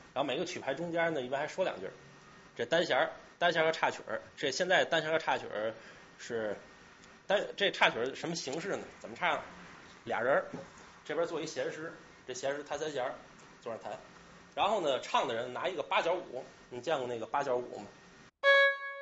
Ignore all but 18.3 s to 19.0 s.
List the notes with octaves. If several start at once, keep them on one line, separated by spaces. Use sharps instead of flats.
C#5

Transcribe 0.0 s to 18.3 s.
然后每个曲牌中间呢，一般还说两句。这单弦儿单弦和插曲儿，这现在单弦和插曲儿是但这插曲什么形式呢？怎么唱？俩人这边做一弦师，这弦师弹三弦，坐那弹。然后呢，唱的人拿一个八角鼓，你见过那个八角鼓吗？